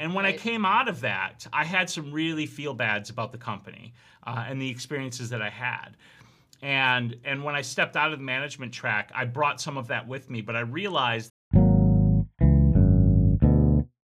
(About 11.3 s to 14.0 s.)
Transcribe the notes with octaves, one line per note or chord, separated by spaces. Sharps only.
G#1 F#3 A#3
C#2 E3
G#1 F#2
D2 B2